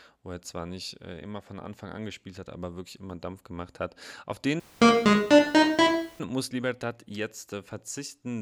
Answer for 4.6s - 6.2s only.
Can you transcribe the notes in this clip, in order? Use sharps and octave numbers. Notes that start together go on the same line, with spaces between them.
A#3
G#3
D4
D#4
E4